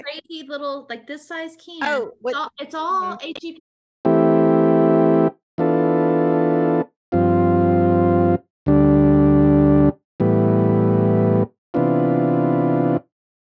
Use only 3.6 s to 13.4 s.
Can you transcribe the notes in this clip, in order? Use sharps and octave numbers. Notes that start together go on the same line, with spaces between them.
E3 A3 C4 E4 G4
E3 B3 D4 F4 A4
G2 F3 C4 F4
D2 D3 G3 D4
A2 E3 G3 B3
C3 E3 B3 D4 F4